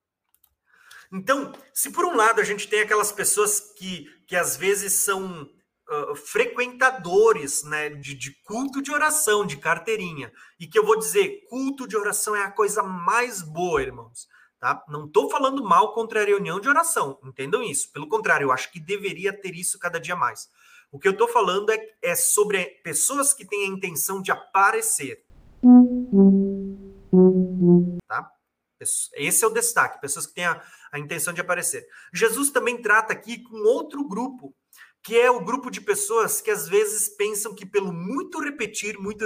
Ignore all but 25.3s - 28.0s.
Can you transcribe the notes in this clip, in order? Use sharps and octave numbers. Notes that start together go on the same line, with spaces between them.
B3
G3
F#3
F3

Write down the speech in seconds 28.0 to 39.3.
tá? Esse é o destaque, pessoas que têm a, a intenção de aparecer. Jesus também trata aqui com outro grupo, que é o grupo de pessoas que às vezes pensam que pelo muito repetir, muito